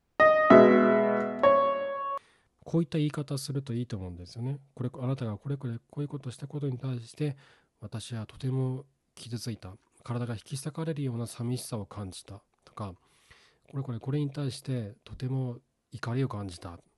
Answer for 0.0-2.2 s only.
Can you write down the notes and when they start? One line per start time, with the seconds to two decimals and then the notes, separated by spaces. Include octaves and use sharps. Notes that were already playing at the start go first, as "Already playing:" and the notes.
0.20 D#5
0.50 B2 G#3 E5
1.43 C#5